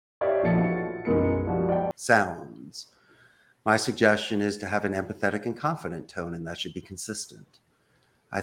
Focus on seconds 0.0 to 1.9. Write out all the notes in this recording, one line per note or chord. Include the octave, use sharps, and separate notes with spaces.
G4 C#5 D5 E5 F5
A#1 F3 A4 D#5 A6 C#7
F4 F#4 B4
B1 F#2 G#3 A#4 B4 C#7
F3 G3 F#4
D5 G5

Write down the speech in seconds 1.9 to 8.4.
sounds. My suggestion is to have an empathetic and confident tone, and that should be consistent. I